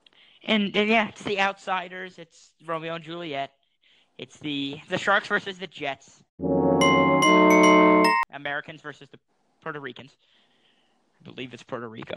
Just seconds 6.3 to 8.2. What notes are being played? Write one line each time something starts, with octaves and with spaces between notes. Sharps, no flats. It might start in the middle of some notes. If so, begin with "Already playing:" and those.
F2 D#3 F#3 A#3 C#4
C6 C7
F#3 A3 D#4 C6 C7
C#7
C6 C7
A#5 A#6